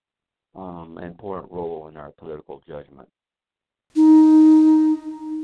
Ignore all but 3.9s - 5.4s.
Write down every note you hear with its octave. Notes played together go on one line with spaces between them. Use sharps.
D#4